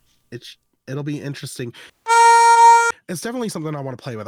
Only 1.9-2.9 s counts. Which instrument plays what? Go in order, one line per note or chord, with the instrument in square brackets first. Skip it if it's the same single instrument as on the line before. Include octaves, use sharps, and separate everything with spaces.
[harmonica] A#4
A#4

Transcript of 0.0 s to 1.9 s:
It's it'll be interesting.